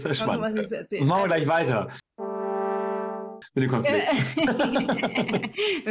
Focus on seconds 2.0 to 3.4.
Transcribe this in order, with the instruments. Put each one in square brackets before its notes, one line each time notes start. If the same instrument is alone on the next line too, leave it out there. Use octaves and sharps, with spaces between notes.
[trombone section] G3 A3 G4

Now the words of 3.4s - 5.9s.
mit dem Konflikt. wir